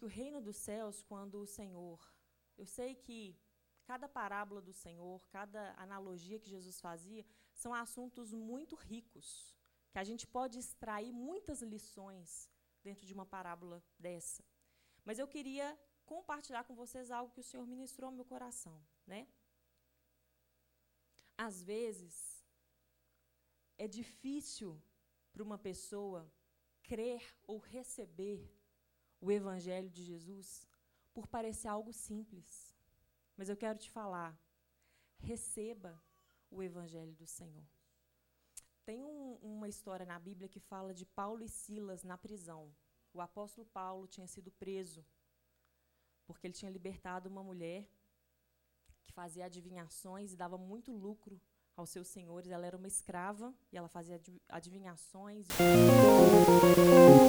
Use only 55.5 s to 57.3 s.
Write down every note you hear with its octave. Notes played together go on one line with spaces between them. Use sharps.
F3 F5
A#2 D#5
C4 C#5
G#3 C5
A#4
F3 F#4
F3 G#4
F3 A#4
F3 C#5
F3 C#5
C4 C#5
C5
C#3 G#4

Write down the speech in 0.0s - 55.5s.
que o reino dos céus, quando o Senhor. Eu sei que Cada parábola do Senhor, cada analogia que Jesus fazia, são assuntos muito ricos, que a gente pode extrair muitas lições dentro de uma parábola dessa. Mas eu queria compartilhar com vocês algo que o Senhor ministrou ao meu coração, né? Às vezes é difícil para uma pessoa crer ou receber o Evangelho de Jesus por parecer algo simples. Mas eu quero te falar, receba o Evangelho do Senhor. Tem um, uma história na Bíblia que fala de Paulo e Silas na prisão. O apóstolo Paulo tinha sido preso porque ele tinha libertado uma mulher que fazia adivinhações e dava muito lucro aos seus senhores. Ela era uma escrava e ela fazia adivinhações